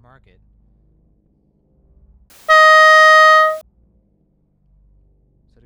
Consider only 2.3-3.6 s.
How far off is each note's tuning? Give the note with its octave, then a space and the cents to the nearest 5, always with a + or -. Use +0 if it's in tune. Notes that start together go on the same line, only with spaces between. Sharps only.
D#5 +10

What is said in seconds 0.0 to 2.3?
market.